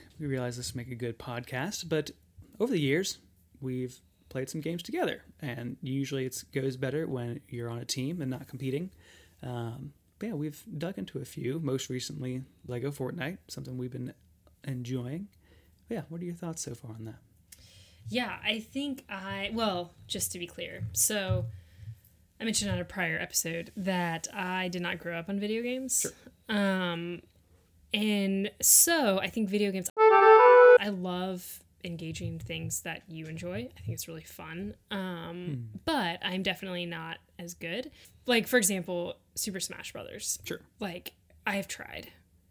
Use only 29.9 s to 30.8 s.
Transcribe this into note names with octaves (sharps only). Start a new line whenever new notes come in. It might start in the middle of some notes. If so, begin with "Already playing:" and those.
A4
G4
A4
B4